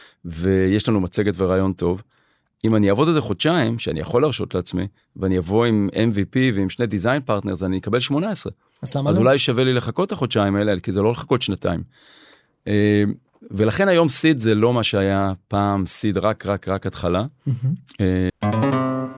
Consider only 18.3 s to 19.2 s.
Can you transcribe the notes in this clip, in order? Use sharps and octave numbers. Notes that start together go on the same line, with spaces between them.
G#2
A2
C#3
C3